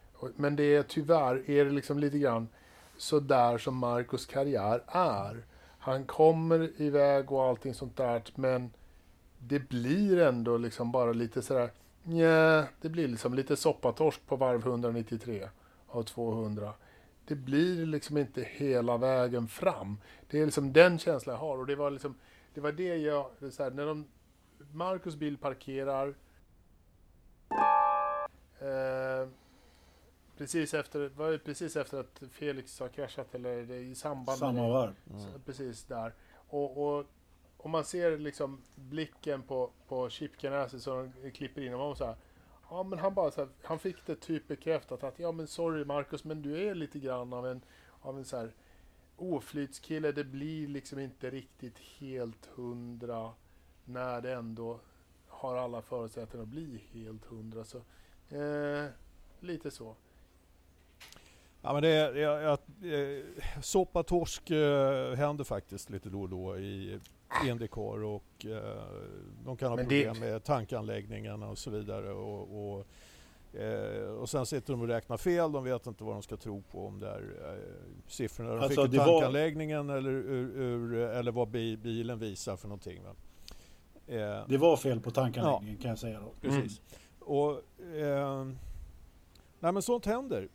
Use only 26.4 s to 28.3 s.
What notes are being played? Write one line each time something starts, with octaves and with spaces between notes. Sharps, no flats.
C5 D5 G#5 A5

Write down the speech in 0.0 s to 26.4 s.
Men det är tyvärr, är det liksom lite grann så där som Marcos karriär är. Han kommer iväg och allting sånt där men det blir ändå liksom bara lite sådär, nja, det blir liksom lite soppatorsk på varv 193 av 200. Det blir liksom inte hela vägen fram. Det är liksom den känslan jag har och det var liksom, det var det jag, det så här, när de, Marcus bil parkerar,